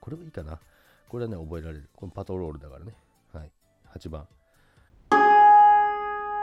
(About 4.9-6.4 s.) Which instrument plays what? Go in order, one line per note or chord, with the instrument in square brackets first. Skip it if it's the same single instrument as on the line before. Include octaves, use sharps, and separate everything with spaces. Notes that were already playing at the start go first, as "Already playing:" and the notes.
[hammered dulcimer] G#4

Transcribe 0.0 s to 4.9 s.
これはいいかな。これはね、覚えられる。このパトロールだからね。はい。8番。